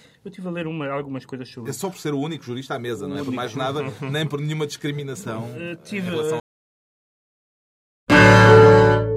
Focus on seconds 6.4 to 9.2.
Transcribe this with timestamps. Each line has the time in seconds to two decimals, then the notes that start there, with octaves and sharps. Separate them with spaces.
8.10 A1 B2 D3 F#3 D4
8.48 A4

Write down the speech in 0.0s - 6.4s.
Eu estive a ler uma- algumas coisas sobre É só por ser o único jurista à mesa, não é por mais nada, nem por nenhuma discriminação Uh, em tive, relação